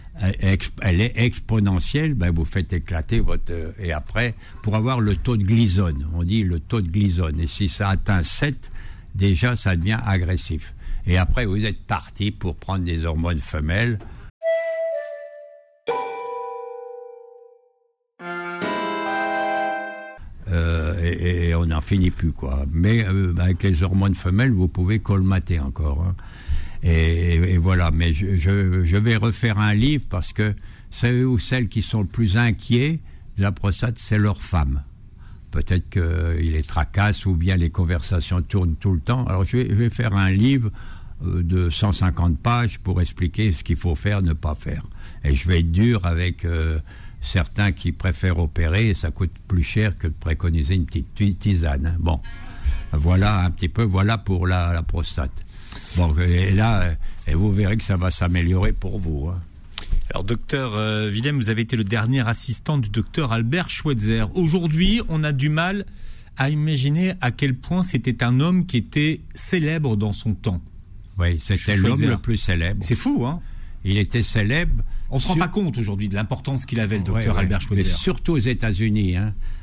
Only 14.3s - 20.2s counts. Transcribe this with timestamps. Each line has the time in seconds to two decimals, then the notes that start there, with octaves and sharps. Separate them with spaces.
14.43 E5
14.92 D5
15.88 A#4 B4 G5 A5 B5
18.21 F3 F5
18.62 G#3 A#3 E4 G4 C5
19.06 D#5 E5 G5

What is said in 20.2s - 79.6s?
Euh, et, on n'en finit plus quoi. Mais euh, avec les hormones femelles, vous pouvez colmater encore. Hein. Et, voilà. Mais je, vais refaire un livre parce que ceux ou celles qui sont le plus inquiets de la prostate, c'est leur femme. Peut-être qu'il les tracasse ou bien les conversations tournent tout le temps. Alors je vais, je vais faire un livre euh, de 150 pages pour expliquer ce qu'il faut faire, ne pas faire. Et je vais être dur avec euh, certains qui préfèrent opérer et ça coûte plus cher que de préconiser une petite tisane. Hein. Bon, voilà un petit peu, voilà pour la, prostate. Bon, et là, et vous verrez que ça va s'améliorer pour vous. Hein. Alors, docteur euh, Willem, vous avez été le dernier assistant du docteur Albert Schweitzer. Aujourd'hui, on a du mal à imaginer à quel point c'était un homme qui était célèbre dans son temps. Oui, c'était l'homme le plus célèbre. C'est fou, hein Il était célèbre. On ne se rend pas compte aujourd'hui de l'importance qu'il avait, le docteur Albert Schweitzer. surtout aux États-Unis, hein,